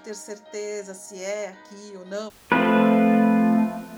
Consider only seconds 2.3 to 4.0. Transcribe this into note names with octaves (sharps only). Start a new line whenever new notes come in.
F3 A3 C4 F4 B4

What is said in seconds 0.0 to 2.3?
ter certeza se é aqui ou não,